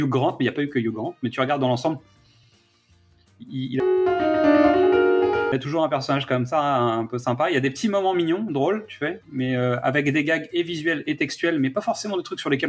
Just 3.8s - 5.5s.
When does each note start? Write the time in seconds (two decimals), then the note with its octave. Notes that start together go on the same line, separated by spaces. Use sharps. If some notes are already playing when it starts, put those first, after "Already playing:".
Already playing: F#4 G#4
4.06 F4
4.20 D#4
4.34 D#4
4.44 D4
4.54 D#4
4.64 F4
4.73 F#4
4.83 G#4
4.92 A#4
5.22 G#4
5.33 A#4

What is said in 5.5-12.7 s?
a toujours un personnage comme ça, un peu sympa. Il y a des petits moments mignons, drôles, tu fais, mais euh, avec des gags et visuels et textuels, mais pas forcément des trucs sur lesquels